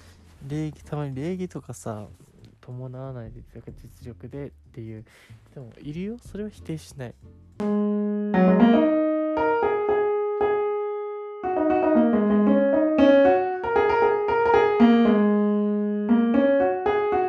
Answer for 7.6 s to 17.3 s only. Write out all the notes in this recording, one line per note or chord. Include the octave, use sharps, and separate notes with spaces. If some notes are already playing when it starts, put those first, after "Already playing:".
Already playing: G#3
F#3
G#3
A#3
D#4
A#4
G#4
G#4
G#4
F#4
D#4
F#4
D#4
A#3
G#3
G#3
C#4
D#4
C#4
F#4
A#4
G#4
A#4
G#4
A#4
A#4
G#4
A#3
G#3
A#3
C#4
F#4
G#4
F#4